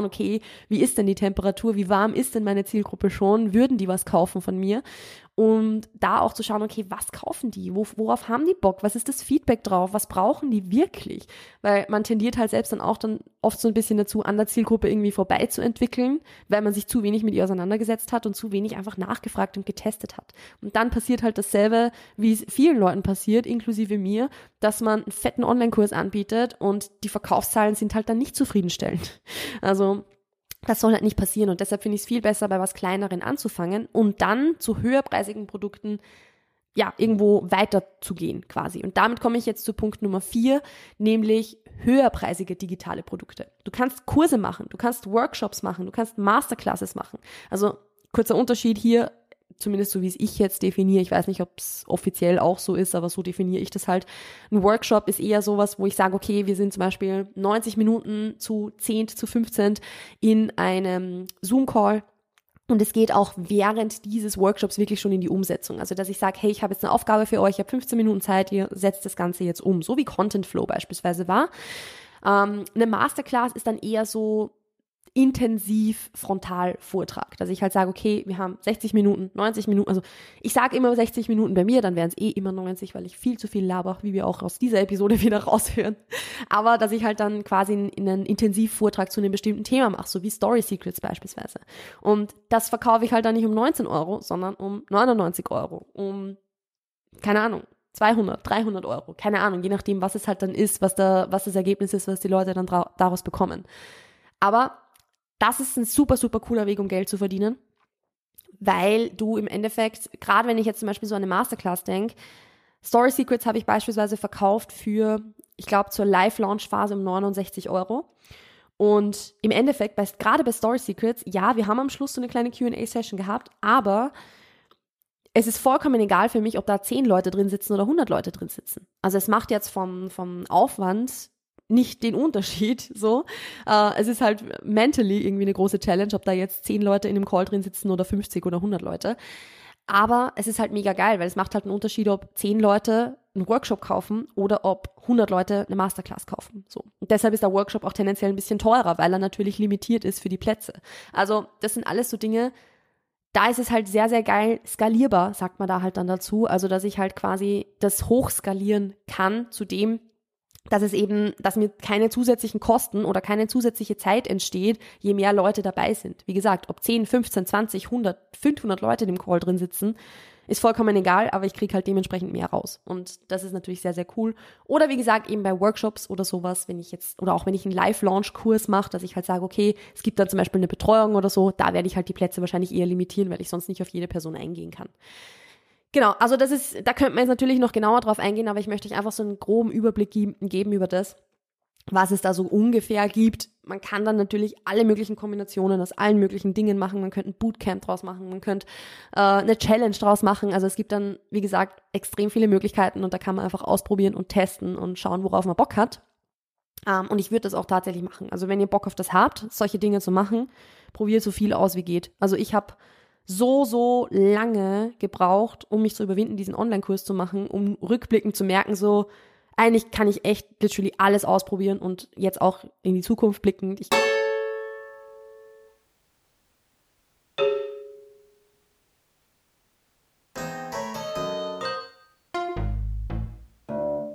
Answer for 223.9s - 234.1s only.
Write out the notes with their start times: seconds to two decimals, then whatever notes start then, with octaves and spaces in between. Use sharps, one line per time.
223.92 A4 C#5
227.38 G4 G#4 C#5
230.36 E2 C4 D#4 D#5
230.72 A3 A#4 C#5 B5
230.94 D3 A4 C#5 D#5
231.16 F#2 D#6
231.61 A#4 C5 F#5 D#6 G6
232.34 F4
232.57 G#1
233.10 A1
233.69 D2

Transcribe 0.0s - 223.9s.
okay, wie ist denn die Temperatur, wie warm ist denn meine Zielgruppe schon, würden die was kaufen von mir? Und da auch zu schauen, okay, was kaufen die? worauf haben die Bock? Was ist das Feedback drauf? Was brauchen die wirklich? Weil man tendiert halt selbst dann auch dann oft so ein bisschen dazu, an der Zielgruppe irgendwie vorbeizuentwickeln, weil man sich zu wenig mit ihr auseinandergesetzt hat und zu wenig einfach nachgefragt und getestet hat. Und dann passiert halt dasselbe, wie es vielen Leuten passiert, inklusive mir, dass man einen fetten Online-Kurs anbietet und die Verkaufszahlen sind halt dann nicht zufriedenstellend. Also das soll halt nicht passieren und deshalb finde ich es viel besser, bei was kleineren anzufangen und dann zu höherpreisigen Produkten ja, irgendwo weiterzugehen quasi. Und damit komme ich jetzt zu Punkt Nummer vier, nämlich höherpreisige digitale Produkte. Du kannst Kurse machen, du kannst Workshops machen, du kannst Masterclasses machen. Also kurzer Unterschied hier, zumindest so wie es ich jetzt definiere, ich weiß nicht, ob es offiziell auch so ist, aber so definiere ich das halt. Ein Workshop ist eher sowas, wo ich sage, okay, wir sind zum Beispiel 90 Minuten zu 10 zu 15 in einem Zoom-Call und es geht auch während dieses Workshops wirklich schon in die Umsetzung. Also, dass ich sage, hey, ich habe jetzt eine Aufgabe für euch, ich habe 15 Minuten Zeit, ihr setzt das Ganze jetzt um, so wie Content Flow beispielsweise war. Ähm, eine Masterclass ist dann eher so, intensiv frontal Vortrag. Dass ich halt sage, okay, wir haben 60 Minuten, 90 Minuten, also ich sage immer 60 Minuten bei mir, dann wären es eh immer 90, weil ich viel zu viel laber, wie wir auch aus dieser Episode wieder raushören. Aber dass ich halt dann quasi in einen Intensivvortrag zu einem bestimmten Thema mache, so wie Story Secrets beispielsweise. Und das verkaufe ich halt dann nicht um 19 Euro, sondern um 99 Euro, um, keine Ahnung, 200, 300 Euro, keine Ahnung, je nachdem, was es halt dann ist, was da, was das Ergebnis ist, was die Leute dann daraus bekommen. Aber das ist ein super, super cooler Weg, um Geld zu verdienen, weil du im Endeffekt, gerade wenn ich jetzt zum Beispiel so an eine Masterclass denke, Story Secrets habe ich beispielsweise verkauft für, ich glaube, zur Live-Launch-Phase um 69 Euro. Und im Endeffekt, bei, gerade bei Story Secrets, ja, wir haben am Schluss so eine kleine QA-Session gehabt, aber es ist vollkommen egal für mich, ob da 10 Leute drin sitzen oder 100 Leute drin sitzen. Also es macht jetzt vom, vom Aufwand nicht den Unterschied. So, äh, es ist halt mentally irgendwie eine große Challenge, ob da jetzt zehn Leute in einem Call drin sitzen oder 50 oder 100 Leute. Aber es ist halt mega geil, weil es macht halt einen Unterschied, ob zehn Leute einen Workshop kaufen oder ob 100 Leute eine Masterclass kaufen. So. Und deshalb ist der Workshop auch tendenziell ein bisschen teurer, weil er natürlich limitiert ist für die Plätze. Also, das sind alles so Dinge, da ist es halt sehr, sehr geil skalierbar, sagt man da halt dann dazu. Also, dass ich halt quasi das hochskalieren kann zu dem, dass es eben, dass mir keine zusätzlichen Kosten oder keine zusätzliche Zeit entsteht, je mehr Leute dabei sind. Wie gesagt, ob 10, 15, 20, 100, 500 Leute in dem Call drin sitzen, ist vollkommen egal, aber ich kriege halt dementsprechend mehr raus. Und das ist natürlich sehr, sehr cool. Oder wie gesagt, eben bei Workshops oder sowas, wenn ich jetzt, oder auch wenn ich einen Live-Launch-Kurs mache, dass ich halt sage, okay, es gibt dann zum Beispiel eine Betreuung oder so, da werde ich halt die Plätze wahrscheinlich eher limitieren, weil ich sonst nicht auf jede Person eingehen kann. Genau, also das ist, da könnte man jetzt natürlich noch genauer drauf eingehen, aber ich möchte euch einfach so einen groben Überblick geben über das, was es da so ungefähr gibt. Man kann dann natürlich alle möglichen Kombinationen aus allen möglichen Dingen machen. Man könnte ein Bootcamp draus machen, man könnte äh, eine Challenge draus machen. Also es gibt dann, wie gesagt, extrem viele Möglichkeiten und da kann man einfach ausprobieren und testen und schauen, worauf man Bock hat. Ähm, und ich würde das auch tatsächlich machen. Also wenn ihr Bock auf das habt, solche Dinge zu machen, probiert so viel aus, wie geht. Also ich habe so, so lange gebraucht, um mich zu überwinden, diesen Online-Kurs zu machen, um rückblickend zu merken, so, eigentlich kann ich echt literally alles ausprobieren und jetzt auch in die Zukunft blickend, ich